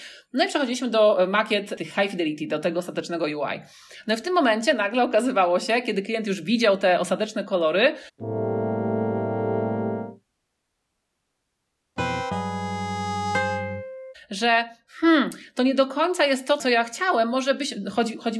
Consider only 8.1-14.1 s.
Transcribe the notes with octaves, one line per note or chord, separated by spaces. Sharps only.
A2 C3 G3 A3 A#3
F2 B2 E3 C4 B4
G2 F#3 G#4 D#5
C5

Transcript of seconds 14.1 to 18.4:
że hmm, to nie do końca jest to, co ja chciałem, może być, chodzi, chodzi